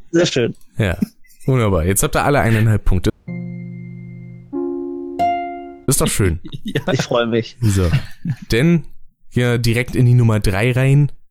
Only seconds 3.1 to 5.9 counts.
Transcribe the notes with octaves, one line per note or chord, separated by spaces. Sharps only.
B2 F3 C7
C#4 F4
F5